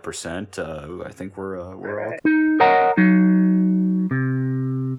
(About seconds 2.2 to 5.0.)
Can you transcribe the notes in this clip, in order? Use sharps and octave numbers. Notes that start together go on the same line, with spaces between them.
D#4
A#4 C#5 D#5 F#5 A#5
F#3 D#4
C3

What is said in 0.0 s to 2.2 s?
percent, uh, I think we're uh, we're all Right.